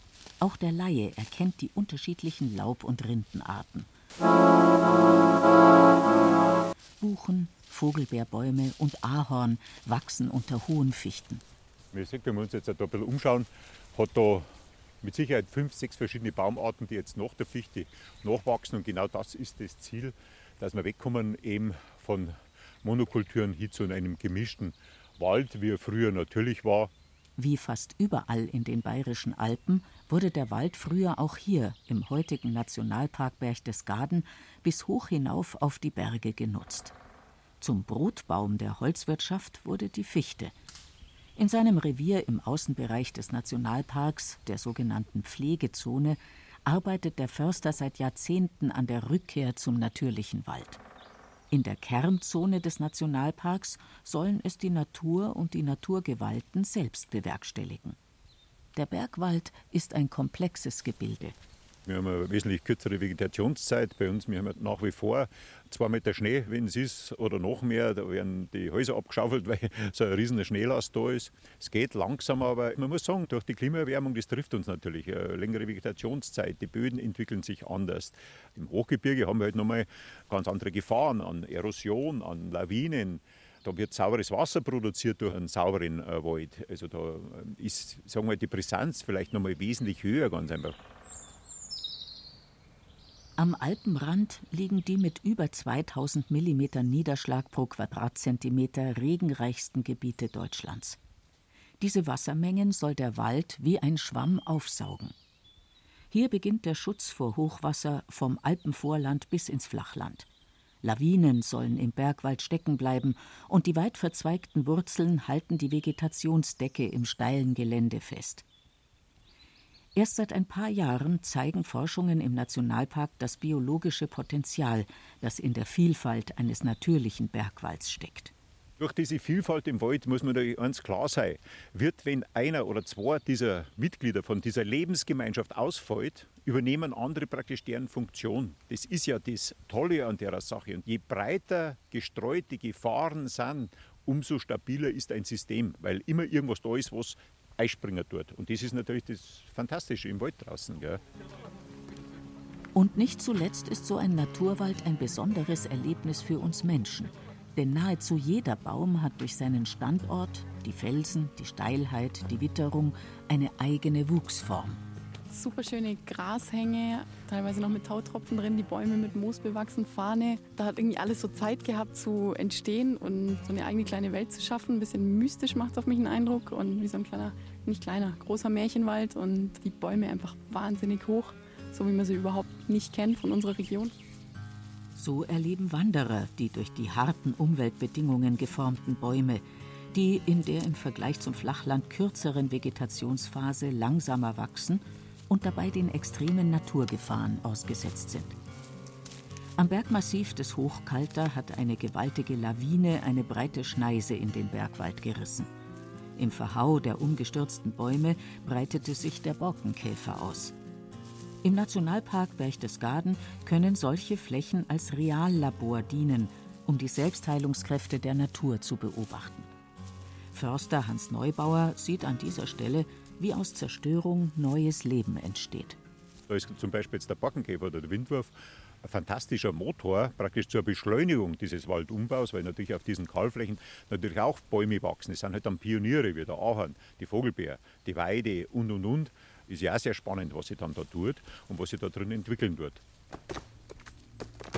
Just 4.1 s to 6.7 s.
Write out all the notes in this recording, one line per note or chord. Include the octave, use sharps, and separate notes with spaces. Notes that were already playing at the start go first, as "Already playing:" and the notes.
A2 F3 G#3 C#4 E4
A2 F3 G#3 C#4 E4
A2 F3 G#3 C#4 E4
A2 F3 G#3 C#4 E4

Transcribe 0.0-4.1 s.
Auch der Laie erkennt die unterschiedlichen Laub- und Rindenarten.